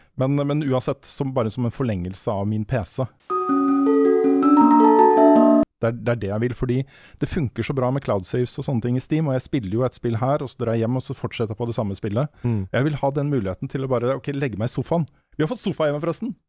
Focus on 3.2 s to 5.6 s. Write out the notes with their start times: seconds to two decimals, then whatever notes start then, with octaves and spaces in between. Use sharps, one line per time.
3.30 F#4 D#6
3.49 C#4
3.68 C#4
3.86 A4
4.05 F#4
4.24 C#4
4.42 D4 E6
4.57 A#3 A#5
4.71 A#5
4.80 A4 A5
4.99 F#4 A5
5.17 D4 E5
5.36 A#3 D#5